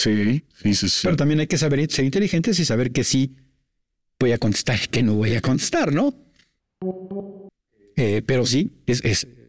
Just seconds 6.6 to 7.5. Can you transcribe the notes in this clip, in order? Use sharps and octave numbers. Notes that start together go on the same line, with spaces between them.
F#3
G3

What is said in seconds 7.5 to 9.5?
Eh, pero sí, es, es,